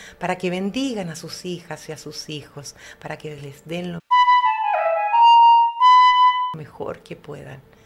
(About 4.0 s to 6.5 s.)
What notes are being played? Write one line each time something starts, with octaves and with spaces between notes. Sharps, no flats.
B5
B5
A5
G#5
D#5
E5
G#5
A#5
B5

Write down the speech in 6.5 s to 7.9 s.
mejor que puedan.